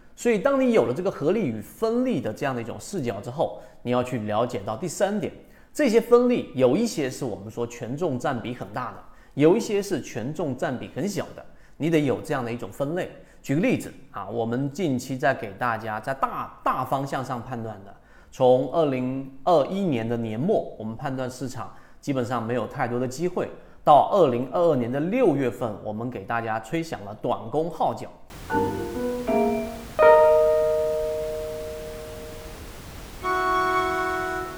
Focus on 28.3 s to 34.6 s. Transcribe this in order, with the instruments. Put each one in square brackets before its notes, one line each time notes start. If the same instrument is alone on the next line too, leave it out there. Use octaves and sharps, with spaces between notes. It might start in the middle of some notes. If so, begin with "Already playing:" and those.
[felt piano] G#1 G3 A#4 A5 F#6
F4
B3
A#3 G#4 E5 D7
[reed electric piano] A#4 D#5
[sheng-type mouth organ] E4 F#4 [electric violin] C#6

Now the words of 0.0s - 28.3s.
所以，当你有了这个合力与分力的这样的一种视角之后，你要去了解到第三点，这些分力有一些是我们说权重占比很大的，有一些是权重占比很小的。你得有这样的一种分类。举个例子啊，我们近期在给大家在大大方向上判断的，从二零二一年的年末，我们判断市场基本上没有太多的机会，到二零二二年的六月份，我们给大家吹响了短工号角，